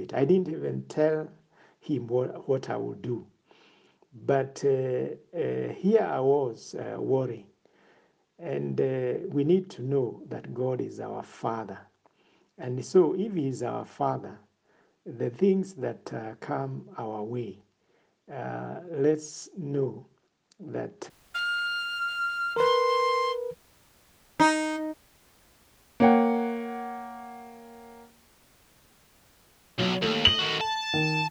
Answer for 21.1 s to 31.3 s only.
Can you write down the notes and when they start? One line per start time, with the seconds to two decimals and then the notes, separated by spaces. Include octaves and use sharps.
21.34 F6
22.56 A#4 B4 C6
24.40 D#4
26.00 A#3 C#5 F#5 G5
29.79 B1 F#3
30.02 D#2 A3
30.25 D#5 F#7
30.39 D#3 F#4
30.61 A5
30.94 D#3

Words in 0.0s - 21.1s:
it. I didn't even tell him what, what I would do. But uh, uh, here I was worrying. And we need to know that God is our Father. And so, if He is our Father, the things that come our way, let's know that